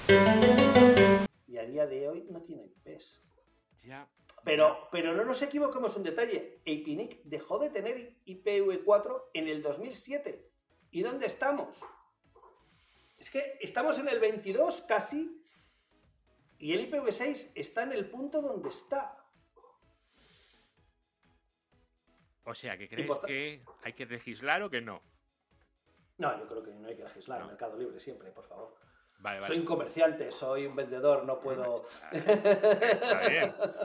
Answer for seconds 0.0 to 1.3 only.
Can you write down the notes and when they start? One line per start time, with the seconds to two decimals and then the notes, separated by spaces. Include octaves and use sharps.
0.09 G3
0.26 A3
0.42 B3
0.58 C#4
0.75 B3
0.97 G3